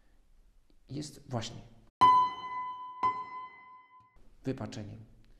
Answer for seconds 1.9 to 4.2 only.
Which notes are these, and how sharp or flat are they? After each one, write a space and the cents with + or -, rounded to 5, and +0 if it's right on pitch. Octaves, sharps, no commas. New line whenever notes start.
B5 +25
B5 +40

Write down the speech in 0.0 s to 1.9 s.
jest właśnie